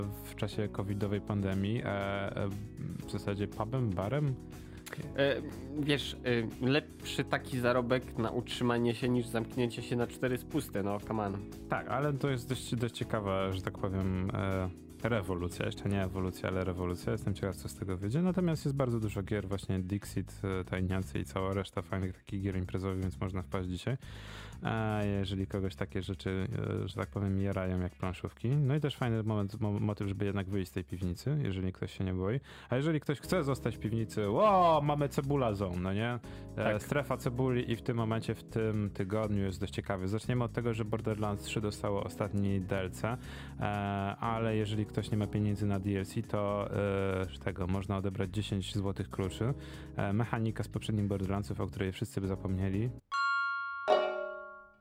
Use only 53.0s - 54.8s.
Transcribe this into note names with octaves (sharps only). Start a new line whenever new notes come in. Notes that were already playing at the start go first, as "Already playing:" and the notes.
C#6 F6
G#3 F#4 D5